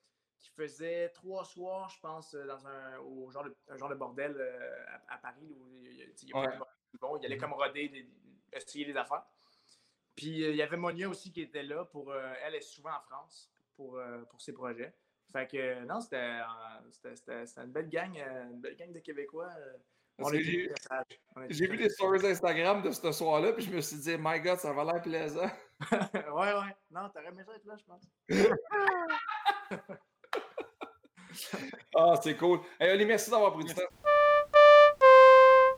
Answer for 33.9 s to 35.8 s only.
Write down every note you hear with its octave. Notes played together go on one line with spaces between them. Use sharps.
D5
D5
C5